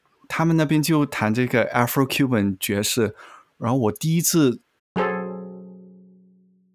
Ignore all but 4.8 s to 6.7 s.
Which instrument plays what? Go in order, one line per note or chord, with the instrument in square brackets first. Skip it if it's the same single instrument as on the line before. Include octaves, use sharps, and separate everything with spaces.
[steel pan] F#3 G#4 A4 C5